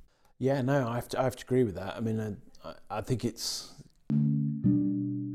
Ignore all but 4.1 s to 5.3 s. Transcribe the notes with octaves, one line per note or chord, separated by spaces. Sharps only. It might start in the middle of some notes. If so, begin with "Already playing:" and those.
Already playing: D3 A3 C#4
B2 G3 D4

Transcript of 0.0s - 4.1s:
Yeah, no, I have to, I have to agree with that. I mean, I, I think it's